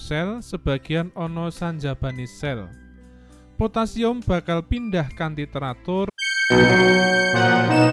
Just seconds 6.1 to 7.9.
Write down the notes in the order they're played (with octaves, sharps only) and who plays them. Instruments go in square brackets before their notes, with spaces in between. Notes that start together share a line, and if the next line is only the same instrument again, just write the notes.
[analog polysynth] G6 C#7
[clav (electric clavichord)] B1 B2
F#3
[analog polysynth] A#2 F3 F#5
B2 D#4 E7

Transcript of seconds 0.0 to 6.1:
sel, sebagian ana sanjabane sel. Potasium bakal pindah kanthi teratur